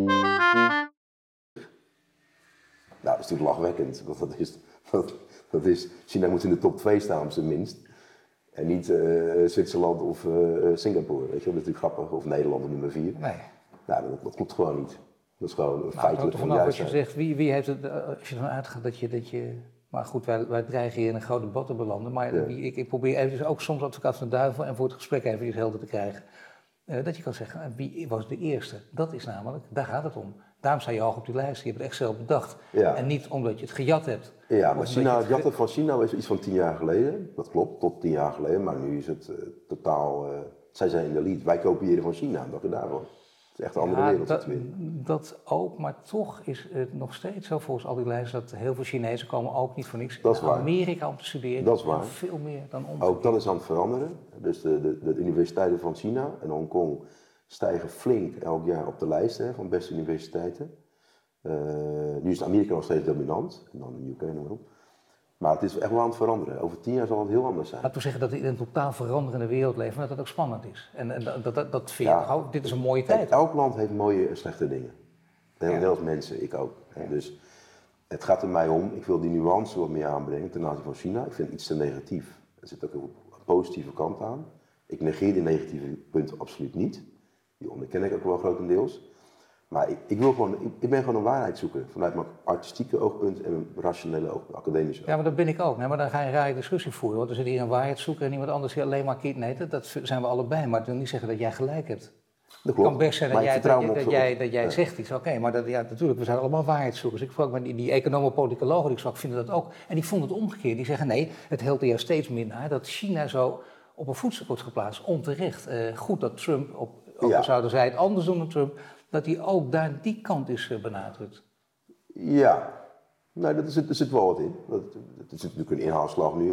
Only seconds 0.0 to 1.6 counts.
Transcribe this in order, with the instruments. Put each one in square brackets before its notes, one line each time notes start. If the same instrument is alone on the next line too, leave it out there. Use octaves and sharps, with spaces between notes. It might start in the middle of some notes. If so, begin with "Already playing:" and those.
Already playing: [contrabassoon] G2
[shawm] C5
G4
F4
[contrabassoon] A#2 [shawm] F4
[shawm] D4